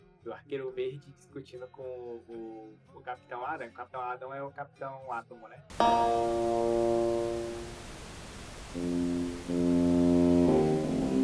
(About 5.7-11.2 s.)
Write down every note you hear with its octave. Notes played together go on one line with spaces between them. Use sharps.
A#2 A#3
F2
F2
D#2
F1
C2